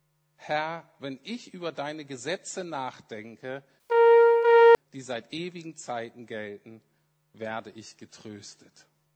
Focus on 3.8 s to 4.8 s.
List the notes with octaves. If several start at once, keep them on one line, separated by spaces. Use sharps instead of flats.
A#4
A#4